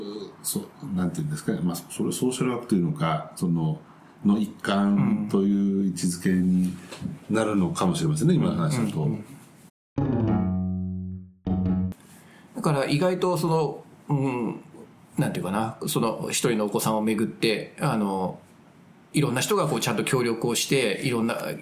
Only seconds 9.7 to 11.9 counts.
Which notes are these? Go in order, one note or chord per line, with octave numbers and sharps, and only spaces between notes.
C#3
C3
A#2
A2
F#2
F#2
F#2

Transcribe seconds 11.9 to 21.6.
だから意外とその、うん、なんていうかな、その一人のお子さんをめぐって、あの、いろんな人がこうちゃんと協力をして、いろんな、